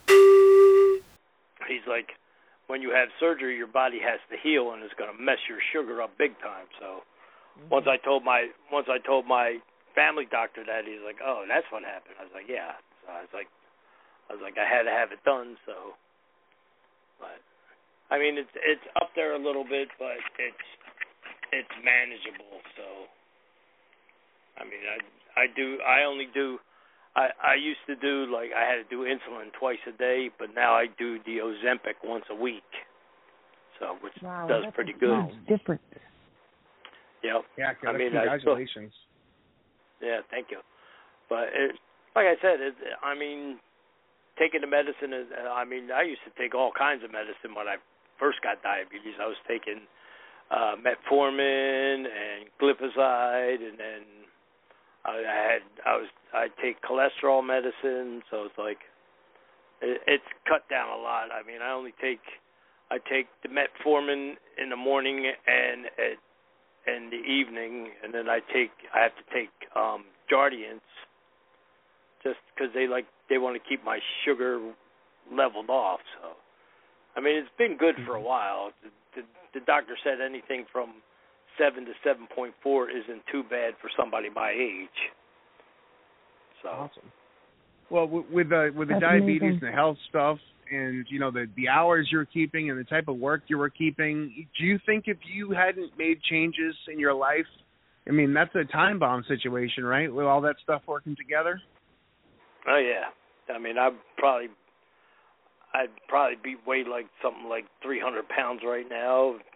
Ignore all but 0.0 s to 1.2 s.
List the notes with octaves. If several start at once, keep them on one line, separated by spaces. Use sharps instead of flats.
G4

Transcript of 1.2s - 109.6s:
He's like, when you have surgery, your body has to heal, and it's going to mess your sugar up big time. So mm-hmm. once I told my once I told my family doctor that, he's like, oh, that's what happened. I was like, yeah. So I was like, I was like, I had to have it done. So, but I mean, it's it's up there a little bit, but it's it's manageable. So, I mean, I I do I only do. I, I used to do like I had to do insulin twice a day, but now I do the Ozempic once a week. So which Wow, does that's pretty good. huge difference. Yep. Yeah, I mean, I congratulations. Yeah, thank you. But it, like I said, it, I mean, taking the medicine is. I mean, I used to take all kinds of medicine when I first got diabetes. I was taking uh, metformin and glipizide, and then I, had I was I take cholesterol medicine. So it's like it, it's cut down a lot. I mean, I only take I take the metformin in the morning and at in the evening, and then I take I have to take um, Jardiance just because they like they want to keep my sugar leveled off. So, I mean, it's been good for a while. The, the, the doctor said anything from seven to seven point four isn't too bad for somebody my age. So, Awesome. Well, with the with the That's diabetes amazing. and the health stuff, and you know the the hours you're keeping and the type of work you were keeping, do you think if you hadn't made changes in your life, I mean that's a time bomb situation, right? With all that stuff working together. oh yeah, I mean, I probably I'd probably be weighed like something like 300 pounds right now,